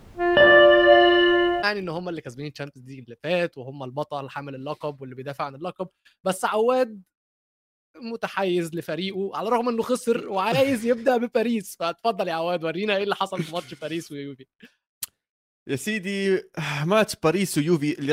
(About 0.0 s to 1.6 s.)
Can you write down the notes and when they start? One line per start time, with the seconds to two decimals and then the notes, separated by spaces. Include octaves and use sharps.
0.17 F4
0.37 F4 D5
0.89 F4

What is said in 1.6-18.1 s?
يعني إن هم اللي كسبانين ال Champions League اللي فات وهم البطل حامل اللقب واللي بيدافع عن اللقب. بس عواد متحيز لفريقه على الرغم إنه خسر وعايز يبدأ بباريس. فاتفضل يا عواد ورينا إيه اللي حصل في ماتش باريس ويوفي. يا سيدي ماتش باريس ويوفي اللي